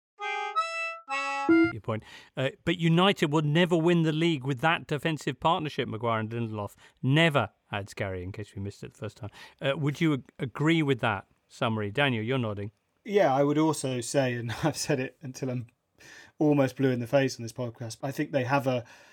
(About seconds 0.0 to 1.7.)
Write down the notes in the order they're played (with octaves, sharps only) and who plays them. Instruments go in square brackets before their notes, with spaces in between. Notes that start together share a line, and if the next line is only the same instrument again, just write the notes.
[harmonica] G4 G#4
E5 E6
C#4 G#5 E6
[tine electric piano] E4 [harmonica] F5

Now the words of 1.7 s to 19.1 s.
your point. Uh, but United will never win the league with that defensive partnership, Maguire and Lindelof. Never, adds Gary, in case we missed it the first time. Uh, would you ag- agree with that summary? Daniel, you're nodding. Yeah, I would also say, and I've said it until I'm almost blue in the face on this podcast. I think they have a